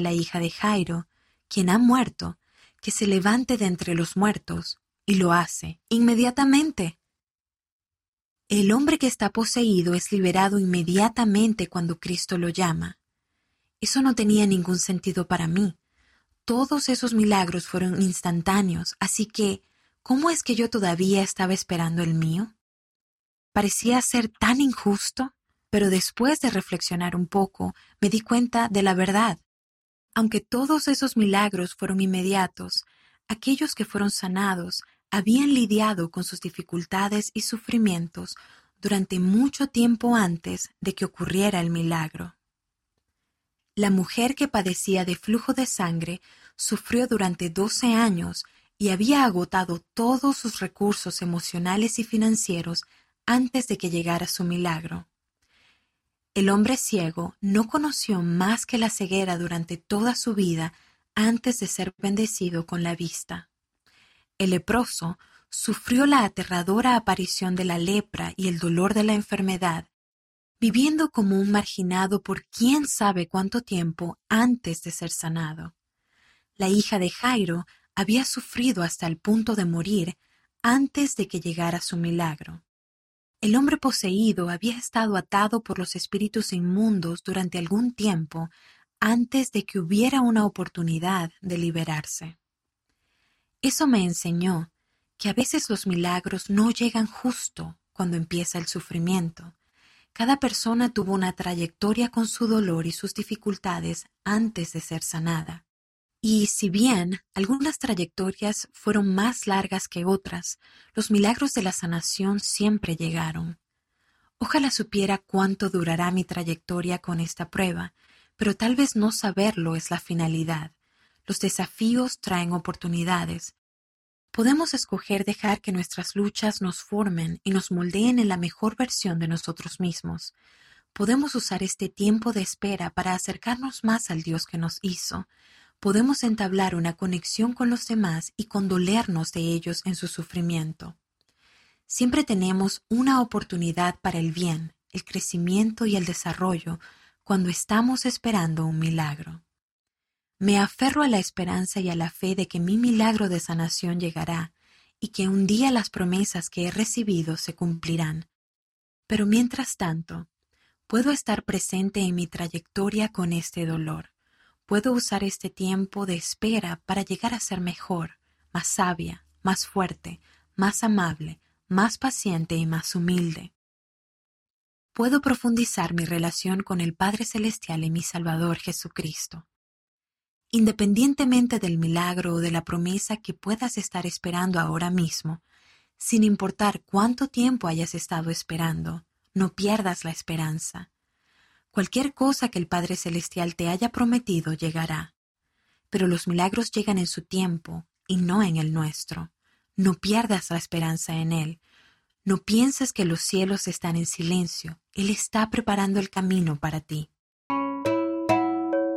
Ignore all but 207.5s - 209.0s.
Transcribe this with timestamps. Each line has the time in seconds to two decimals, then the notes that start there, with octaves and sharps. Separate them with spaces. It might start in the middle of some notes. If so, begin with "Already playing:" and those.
Already playing: C#4 B5
207.85 E4 C#5
208.29 E4 F#5
208.73 C#5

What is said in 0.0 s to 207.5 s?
la hija de Jairo, quien ha muerto, que se levante de entre los muertos, y lo hace inmediatamente. El hombre que está poseído es liberado inmediatamente cuando Cristo lo llama. Eso no tenía ningún sentido para mí. Todos esos milagros fueron instantáneos, así que, ¿cómo es que yo todavía estaba esperando el mío? Parecía ser tan injusto pero después de reflexionar un poco me di cuenta de la verdad. Aunque todos esos milagros fueron inmediatos, aquellos que fueron sanados habían lidiado con sus dificultades y sufrimientos durante mucho tiempo antes de que ocurriera el milagro. La mujer que padecía de flujo de sangre sufrió durante doce años y había agotado todos sus recursos emocionales y financieros antes de que llegara su milagro. El hombre ciego no conoció más que la ceguera durante toda su vida antes de ser bendecido con la vista. El leproso sufrió la aterradora aparición de la lepra y el dolor de la enfermedad, viviendo como un marginado por quién sabe cuánto tiempo antes de ser sanado. La hija de Jairo había sufrido hasta el punto de morir antes de que llegara su milagro. El hombre poseído había estado atado por los espíritus inmundos durante algún tiempo antes de que hubiera una oportunidad de liberarse. Eso me enseñó que a veces los milagros no llegan justo cuando empieza el sufrimiento. Cada persona tuvo una trayectoria con su dolor y sus dificultades antes de ser sanada. Y si bien algunas trayectorias fueron más largas que otras, los milagros de la sanación siempre llegaron. Ojalá supiera cuánto durará mi trayectoria con esta prueba, pero tal vez no saberlo es la finalidad. Los desafíos traen oportunidades. Podemos escoger dejar que nuestras luchas nos formen y nos moldeen en la mejor versión de nosotros mismos. Podemos usar este tiempo de espera para acercarnos más al Dios que nos hizo, podemos entablar una conexión con los demás y condolernos de ellos en su sufrimiento. Siempre tenemos una oportunidad para el bien, el crecimiento y el desarrollo cuando estamos esperando un milagro. Me aferro a la esperanza y a la fe de que mi milagro de sanación llegará, y que un día las promesas que he recibido se cumplirán. Pero mientras tanto, puedo estar presente en mi trayectoria con este dolor. Puedo usar este tiempo de espera para llegar a ser mejor, más sabia, más fuerte, más amable, más paciente y más humilde. Puedo profundizar mi relación con el Padre Celestial y mi Salvador Jesucristo. Independientemente del milagro o de la promesa que puedas estar esperando ahora mismo, sin importar cuánto tiempo hayas estado esperando, no pierdas la esperanza. Cualquier cosa que el Padre Celestial te haya prometido llegará. Pero los milagros llegan en su tiempo y no en el nuestro. No pierdas la esperanza en Él. No pienses que los cielos están en silencio. Él está preparando el camino para ti.